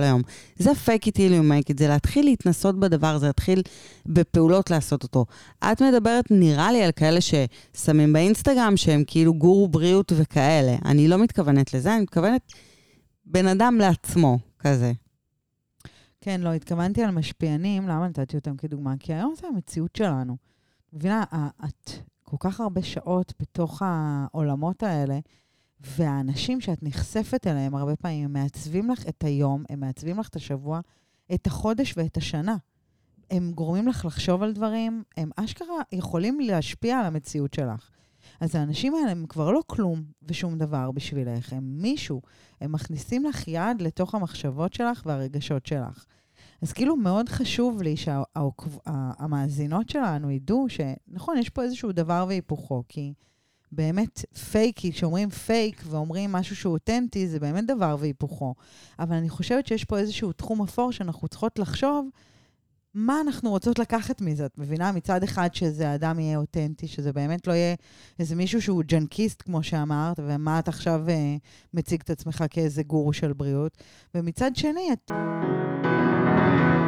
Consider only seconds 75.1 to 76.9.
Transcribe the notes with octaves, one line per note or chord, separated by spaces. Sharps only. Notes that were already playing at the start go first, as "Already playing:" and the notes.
Already playing: E3 G#3
C#3 F#3
B2 E3
F#2 B2
F#2 B2
E2 G#2
F#2 B2
G#2 C#3
B2 E3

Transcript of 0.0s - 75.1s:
היום. זה fake it till you it, זה להתחיל להתנסות בדבר, זה להתחיל בפעולות לעשות אותו. את מדברת, נראה לי, על כאלה ששמים באינסטגרם שהם כאילו גורו בריאות וכאלה. אני לא מתכוונת לזה, אני מתכוונת בן אדם לעצמו, כזה. כן, לא, התכוונתי על משפיענים, למה נתתי אותם כדוגמה? כי היום זה המציאות שלנו. מבינה, את כל כך הרבה שעות בתוך העולמות האלה, והאנשים שאת נחשפת אליהם הרבה פעמים, הם מעצבים לך את היום, הם מעצבים לך את השבוע, את החודש ואת השנה. הם גורמים לך לחשוב על דברים, הם אשכרה יכולים להשפיע על המציאות שלך. אז האנשים האלה הם כבר לא כלום ושום דבר בשבילך, הם מישהו. הם מכניסים לך יד לתוך המחשבות שלך והרגשות שלך. אז כאילו מאוד חשוב לי שהמאזינות שלנו ידעו שנכון, יש פה איזשהו דבר והיפוכו, כי באמת פייקי, כשאומרים פייק ואומרים משהו שהוא אותנטי, זה באמת דבר והיפוכו. אבל אני חושבת שיש פה איזשהו תחום אפור שאנחנו צריכות לחשוב מה אנחנו רוצות לקחת מזה. את מבינה? מצד אחד שזה אדם יהיה אותנטי, שזה באמת לא יהיה איזה מישהו שהוא ג'נקיסט, כמו שאמרת, ומה את עכשיו אה, מציג את עצמך כאיזה גורו של בריאות. ומצד שני, את